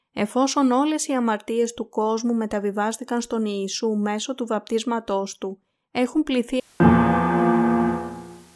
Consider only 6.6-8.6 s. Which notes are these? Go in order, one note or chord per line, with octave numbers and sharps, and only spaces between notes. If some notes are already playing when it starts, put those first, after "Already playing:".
E2 A#2 F3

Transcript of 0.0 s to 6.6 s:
Εφόσον όλες οι αμαρτίες του κόσμου μεταβιβάστηκαν στον Ιησού μέσω του βαπτίσματός του, έχουν πληθεί